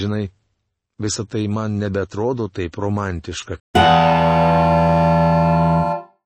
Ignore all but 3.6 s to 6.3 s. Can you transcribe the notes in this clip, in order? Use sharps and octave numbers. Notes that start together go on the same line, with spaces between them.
E2 G3 F4 F#5 A5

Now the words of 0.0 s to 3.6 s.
žinai, visa tai man nebetrodo taip romantiška